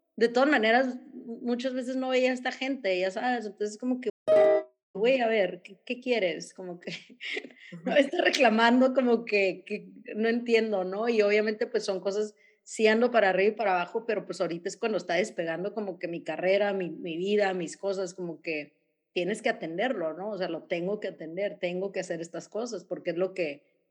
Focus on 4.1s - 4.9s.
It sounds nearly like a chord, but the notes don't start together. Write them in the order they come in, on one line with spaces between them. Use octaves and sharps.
D#5 A4 G4 F#5 E4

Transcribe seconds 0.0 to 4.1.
de todas maneras, muchas veces no veía a esta gente, ya sabes, entonces como que,